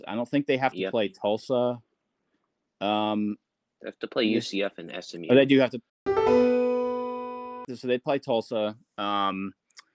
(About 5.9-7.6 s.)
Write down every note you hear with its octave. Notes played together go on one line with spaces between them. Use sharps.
G4
A4
B3 B4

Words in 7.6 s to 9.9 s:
So they play Tulsa. Um,